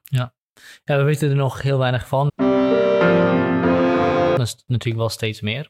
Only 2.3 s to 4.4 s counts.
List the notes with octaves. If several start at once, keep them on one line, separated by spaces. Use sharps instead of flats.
C3 G3
A#3
F3
C3
F2 F3
G1